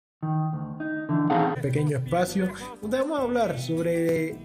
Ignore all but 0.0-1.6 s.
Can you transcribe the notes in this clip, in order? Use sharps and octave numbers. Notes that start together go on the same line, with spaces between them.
D#3
D2
D#4
D3 E3
C4 D#4 G#4 A4 F5 F#5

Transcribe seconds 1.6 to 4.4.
pequeño espacio, donde vamos a hablar sobre